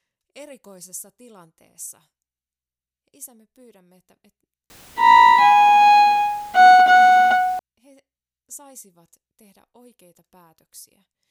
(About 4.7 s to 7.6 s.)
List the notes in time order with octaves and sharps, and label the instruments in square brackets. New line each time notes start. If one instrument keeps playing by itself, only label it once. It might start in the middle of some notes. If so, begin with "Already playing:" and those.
[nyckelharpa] A#5 B5
G#5
F#5
F#5